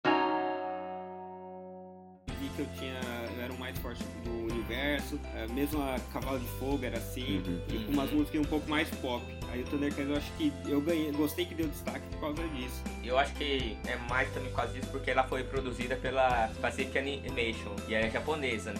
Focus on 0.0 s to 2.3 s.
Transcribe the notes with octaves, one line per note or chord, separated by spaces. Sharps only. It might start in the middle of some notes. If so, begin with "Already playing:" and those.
F#2 F#3 D#4 G#5